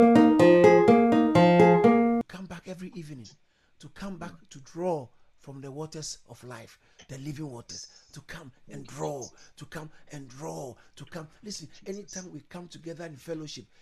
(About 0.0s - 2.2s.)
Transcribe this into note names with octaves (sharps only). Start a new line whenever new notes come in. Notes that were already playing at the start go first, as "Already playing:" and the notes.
Already playing: A#3
D#4
F3
G#4
A#3
D#4
F3
G#4
A#3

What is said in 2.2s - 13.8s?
come back every evening, to come back to draw from the waters of life, the living waters, to come and draw, to come and draw, to come. Listen, anytime we come together in fellowship,